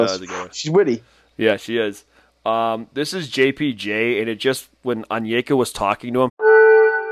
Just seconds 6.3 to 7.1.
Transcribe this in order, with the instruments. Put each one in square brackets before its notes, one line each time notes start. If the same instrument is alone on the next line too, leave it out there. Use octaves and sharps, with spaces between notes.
[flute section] G4 F#6 [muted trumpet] A4